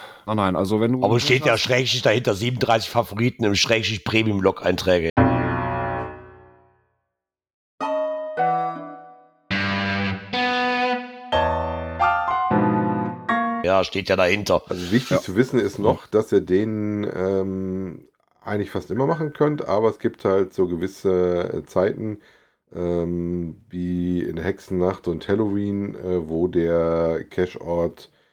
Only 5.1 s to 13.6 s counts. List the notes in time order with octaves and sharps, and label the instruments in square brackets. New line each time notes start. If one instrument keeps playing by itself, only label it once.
[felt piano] B1 F2
[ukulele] C#4 A5 B5 [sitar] D#5
[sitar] E3 [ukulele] B4 D5 F#5
[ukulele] D4
[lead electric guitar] G2
B3
[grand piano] E2 C#5 D#5 A5 G#6 G7
F5 G5 A5 D6 D#6 F6
F#5 C6
G#2 B2 D3 F3 B3
A#3 F5 C#6 G#6 A#6